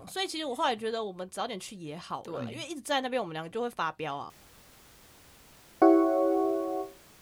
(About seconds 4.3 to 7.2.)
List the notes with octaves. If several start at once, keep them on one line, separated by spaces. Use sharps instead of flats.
E4 G4 C#5 E5 F#5 C#6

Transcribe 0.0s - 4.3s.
所以其实我后来觉得，我们早点去也好了，对因为一直站在那边，我们两个就会发飙啊。